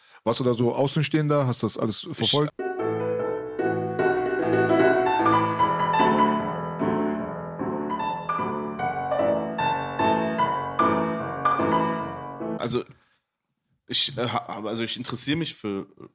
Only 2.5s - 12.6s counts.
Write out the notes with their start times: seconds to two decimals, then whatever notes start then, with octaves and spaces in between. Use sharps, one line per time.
2.59 F#4
2.79 A2 E3 A4
3.00 B4
3.19 B1 A4
3.59 A2 E3 F#4
3.99 B1 F#4
4.26 F#4
4.39 A2 E3
4.53 F#4
4.69 E4
4.79 B1 F#4
5.06 A5
5.19 A2 E3
5.26 D6
5.32 B5
5.59 E1 B5
5.79 B5
5.93 A5
5.99 D2 D3 F#3 A3 B5
6.18 B5
6.39 E1
6.79 D2 D3 F#3 A3
7.19 E1
7.59 D2 D3 F#3 A3
7.90 B5
7.99 E1 A5
8.29 D6
8.38 D2 D3 F#3 A3 B5
8.78 F#1 F#5
9.11 D5
9.19 F#2 E3 A3 E5
9.58 F#1 A5
9.99 F#2 E3 A3 A5
10.38 F#1 B5
10.79 F#2 E3 A3 D6
11.19 F#1
11.45 D6
11.58 F#2 E3 A3
11.72 B5
11.99 F#1
12.40 E3 A3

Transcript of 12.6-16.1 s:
also ich, äh, also ich interessiere mich für